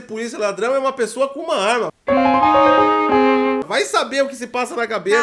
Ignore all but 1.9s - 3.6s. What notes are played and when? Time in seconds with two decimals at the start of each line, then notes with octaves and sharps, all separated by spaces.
2.08 C4 C#5
2.17 F5
2.25 G#5
2.34 C6
2.43 D#4 G#5
2.54 C#5
2.66 C5
2.78 G#4
3.12 C4 G#4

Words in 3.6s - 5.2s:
Vai saber o que se passa na cabeça.